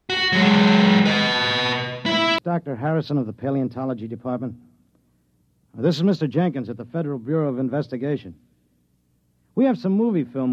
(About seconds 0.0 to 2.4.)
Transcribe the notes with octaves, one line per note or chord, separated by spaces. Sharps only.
F#4
F#3 G#3
B4 D#5
E4